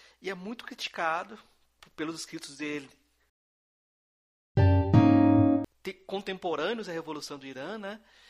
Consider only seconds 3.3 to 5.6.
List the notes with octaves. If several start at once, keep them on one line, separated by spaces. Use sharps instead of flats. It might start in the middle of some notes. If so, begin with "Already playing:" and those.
F#2 G4 D5 A5
G#2 A#3 C#4 D#4